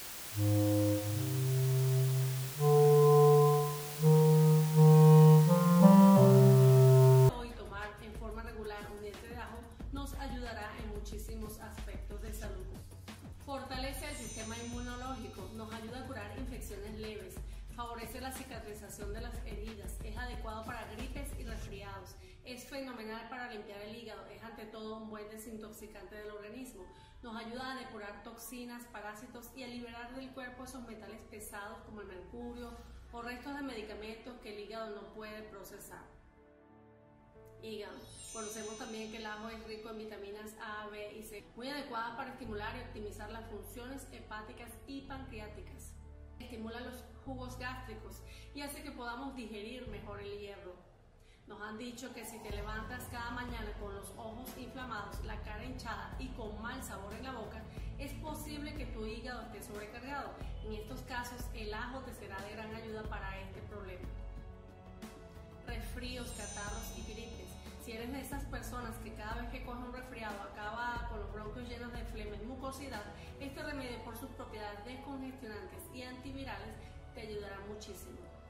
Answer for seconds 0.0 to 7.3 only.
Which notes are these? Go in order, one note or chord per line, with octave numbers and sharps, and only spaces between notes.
G#2
C3
D3
D#3
D#3
F3
G3
C3